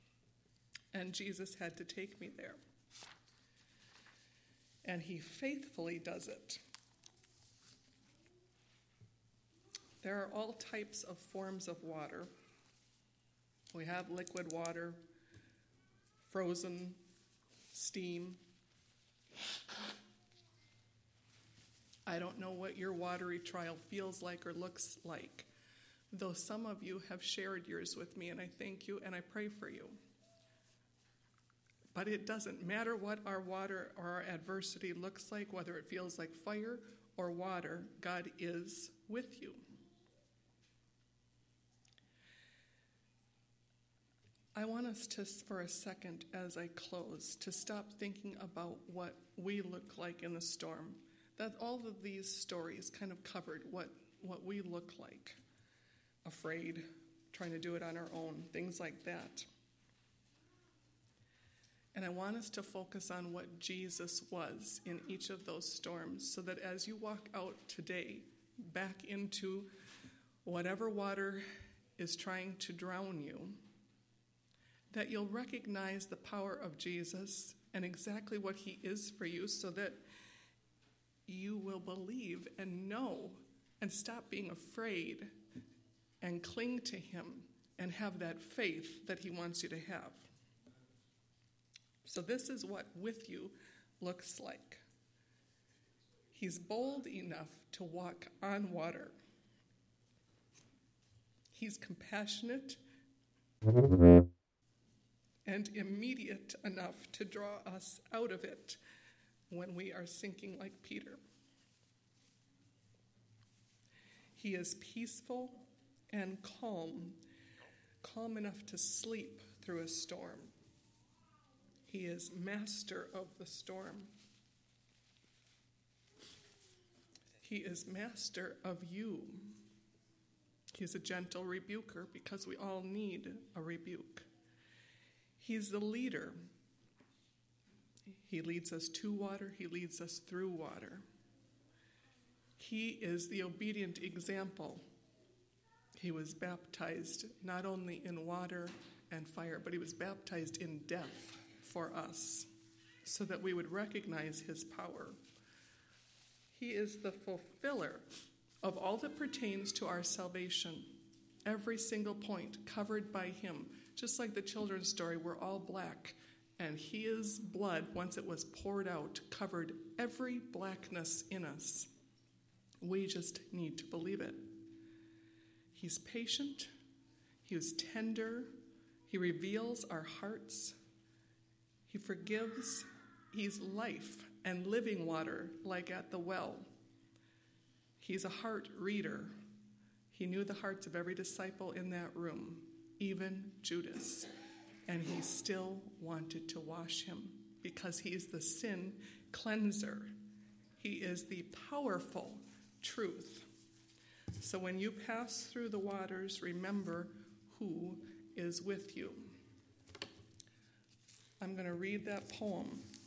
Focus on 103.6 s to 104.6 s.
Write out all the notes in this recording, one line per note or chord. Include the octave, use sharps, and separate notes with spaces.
A2
B2
C#3
F#2
F2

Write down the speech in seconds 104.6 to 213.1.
and immediate enough to draw us out of it when we are sinking like Peter. He is peaceful and calm, calm enough to sleep through a storm. He is master of the storm. He is master of you. He's a gentle rebuker because we all need a rebuke. He's the leader. He leads us to water, He leads us through water. He is the obedient example he was baptized not only in water and fire, but he was baptized in death for us so that we would recognize his power. He is the fulfiller of all that pertains to our salvation. Every single point covered by him. Just like the children's story, we're all black, and his blood, once it was poured out, covered every blackness in us. We just need to believe it. He's patient, He is tender, He reveals our hearts, He forgives, He's life and living water, like at the well. He's a heart reader. He knew the hearts of every disciple in that room, even Judas, and he still wanted to wash him because he is the sin cleanser. He is the powerful truth. So when you pass through the waters, remember who is with you. I'm going to read that poem